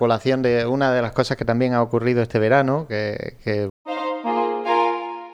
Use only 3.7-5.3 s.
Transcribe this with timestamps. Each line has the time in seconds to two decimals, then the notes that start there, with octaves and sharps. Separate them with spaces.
3.86 D#4 C5 F5
4.25 A#3 F4 G#4
4.65 F4 A#4 F5 G#5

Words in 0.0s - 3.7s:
colación de una de las cosas que también ha ocurrido este verano, que,